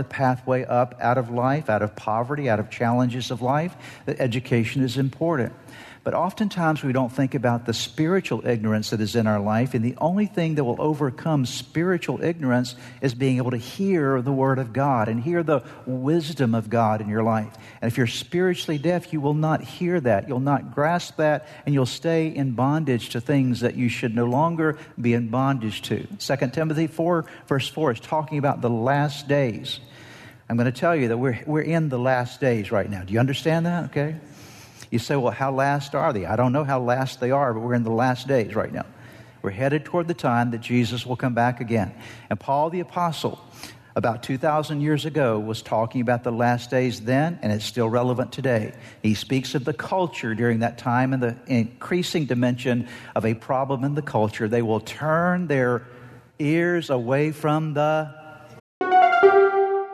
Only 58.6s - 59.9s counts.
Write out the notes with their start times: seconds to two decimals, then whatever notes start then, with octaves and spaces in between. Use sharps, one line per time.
58.81 F#4
58.91 F#5
59.02 F5
59.12 F5
59.23 G4